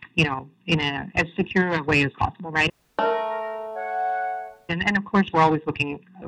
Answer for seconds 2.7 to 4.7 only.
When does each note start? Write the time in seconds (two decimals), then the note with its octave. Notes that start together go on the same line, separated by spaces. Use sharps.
2.99 A3 A#4
3.76 C#5 F#5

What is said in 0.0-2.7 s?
you know in a as secure a way as possible, right?